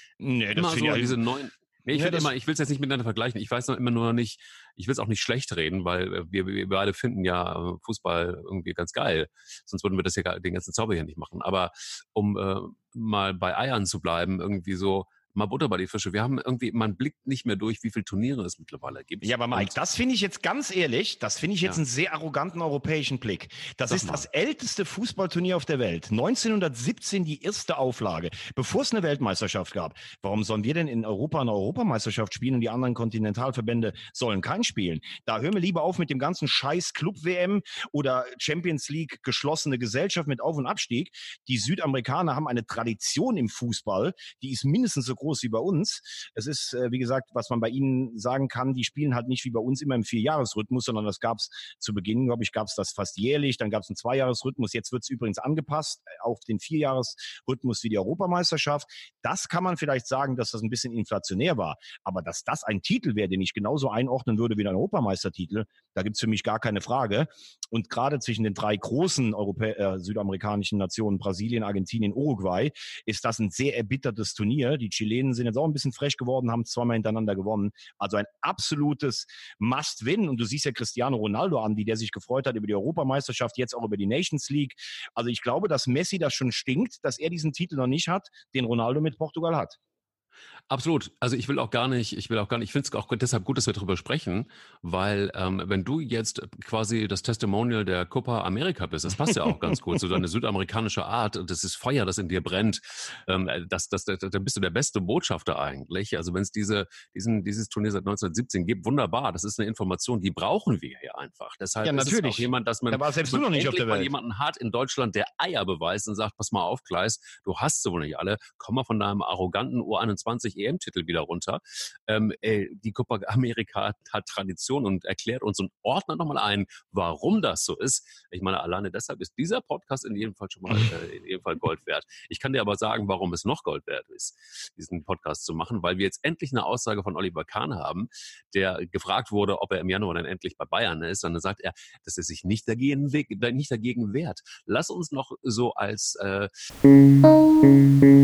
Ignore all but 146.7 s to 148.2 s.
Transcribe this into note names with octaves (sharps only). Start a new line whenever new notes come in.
C#3
D#4
C#3
C#3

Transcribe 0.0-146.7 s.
nee, immer so diese neuen, Nee, ich ja, will immer, ich will es jetzt nicht miteinander vergleichen. Ich weiß noch immer nur nicht, ich will es auch nicht schlecht reden, weil wir, wir beide finden ja Fußball irgendwie ganz geil. Sonst würden wir das ja den ganzen Zauber hier nicht machen. Aber um äh, mal bei Eiern zu bleiben, irgendwie so, mal Butter bei die Fische. Wir haben irgendwie, man blickt nicht mehr durch, wie viele Turniere es mittlerweile gibt. Ja, aber Mike, das finde ich jetzt ganz ehrlich, das finde ich jetzt ja. einen sehr arroganten europäischen Blick. Das Sag ist mal. das älteste Fußballturnier auf der Welt. 1917 die erste Auflage, bevor es eine Weltmeisterschaft gab. Warum sollen wir denn in Europa eine Europameisterschaft spielen und die anderen Kontinentalverbände sollen kein spielen? Da hören wir lieber auf mit dem ganzen Scheiß Club WM oder Champions League geschlossene Gesellschaft mit Auf- und Abstieg. Die Südamerikaner haben eine Tradition im Fußball, die ist mindestens so groß wie bei uns. Es ist, äh, wie gesagt, was man bei ihnen sagen kann, die spielen halt nicht wie bei uns immer im Vierjahresrhythmus, sondern das gab es zu Beginn, glaube ich, gab es das fast jährlich, dann gab es einen Zweijahresrhythmus, jetzt wird es übrigens angepasst auf den Vierjahresrhythmus wie die Europameisterschaft. Das kann man vielleicht sagen, dass das ein bisschen inflationär war, aber dass das ein Titel wäre, den ich genauso einordnen würde wie ein Europameistertitel, da gibt's für mich gar keine Frage. Und gerade zwischen den drei großen Europä äh, südamerikanischen Nationen, Brasilien, Argentinien, Uruguay, ist das ein sehr erbittertes Turnier. Die Chilenen sind jetzt auch ein bisschen frech geworden, haben zweimal hintereinander gewonnen. Also ein absolutes Must-Win. Und du siehst ja Cristiano Ronaldo an, wie der sich gefreut hat über die Europameisterschaft, jetzt auch über die Nations League. Also ich glaube, dass Messi das schon stinkt, dass er diesen Titel noch nicht hat, den Ronaldo mit Portugal hat. Absolut. Also ich will auch gar nicht, ich will auch gar nicht, ich finde es auch deshalb gut, dass wir darüber sprechen, weil ähm, wenn du jetzt quasi das Testimonial der Copa America bist, das passt ja auch ganz gut, so deine südamerikanische Art, das ist Feuer, das in dir brennt, ähm, das, das, das, dann bist du der beste Botschafter eigentlich. Also wenn es diese, diesen, dieses Turnier seit 1917 gibt, wunderbar, das ist eine Information, die brauchen wir hier einfach. Deshalb ja, natürlich. ist es auch jemand, dass man, da war selbst du noch nicht auf der Welt. jemanden hat in Deutschland, der Eier beweist und sagt, pass mal auf, Gleis, du hast sie wohl nicht alle, komm mal von deinem arroganten Uhr 20 EM-Titel wieder runter. Ähm, äh, die Copa America hat Tradition und erklärt uns und ordnet nochmal ein, warum das so ist. Ich meine, alleine deshalb ist dieser Podcast in jedem Fall schon mal äh, in jedem Fall Gold wert. Ich kann dir aber sagen, warum es noch Gold wert ist, diesen Podcast zu machen, weil wir jetzt endlich eine Aussage von Oliver Kahn haben, der gefragt wurde, ob er im Januar dann endlich bei Bayern ist. Und dann sagt er, dass er sich nicht dagegen, nicht dagegen wehrt. Lass uns noch so als, äh,